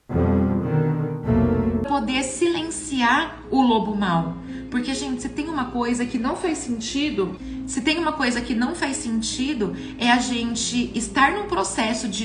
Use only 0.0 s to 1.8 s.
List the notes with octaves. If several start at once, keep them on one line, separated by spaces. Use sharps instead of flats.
F2 B2 F3 G3
B2 D3 D#3
F1 B1 A3 A#3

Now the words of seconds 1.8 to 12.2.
poder silenciar o lobo mal. Porque, gente, se tem uma coisa que não faz sentido, se tem uma coisa que não faz sentido, é a gente estar num processo de